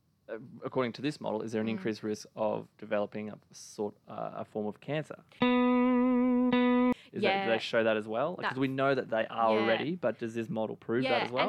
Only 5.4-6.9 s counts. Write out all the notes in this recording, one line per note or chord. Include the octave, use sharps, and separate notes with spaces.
B3
B3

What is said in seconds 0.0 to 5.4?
according to this model, is there an Mm. increased risk of developing a sort uh, a form of cancer?